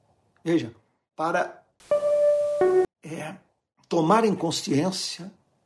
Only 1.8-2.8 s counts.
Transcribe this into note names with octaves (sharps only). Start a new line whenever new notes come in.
D5
F#4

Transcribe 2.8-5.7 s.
é, tomarem consciência